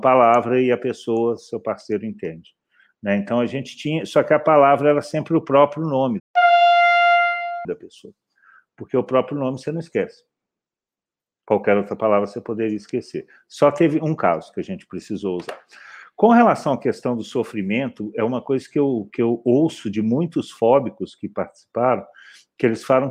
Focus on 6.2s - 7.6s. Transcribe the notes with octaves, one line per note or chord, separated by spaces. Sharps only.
F5